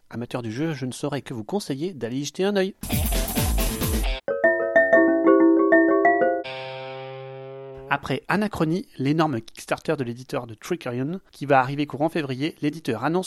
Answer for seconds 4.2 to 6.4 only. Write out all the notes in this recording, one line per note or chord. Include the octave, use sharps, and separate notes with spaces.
A#4 C#5
F4 E5
A#4 C#5
C#4 E5
E4 G4 C5 E5
C#4
E4 G4 C5
E4
G4 C#5
E4 E5
G4 C#5
F4 F5
G#4 C5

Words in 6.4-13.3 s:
Après Anachronie, l'énorme Kickstarter de l'éditeur de Trickerion, qui va arriver courant février, l'éditeur annonce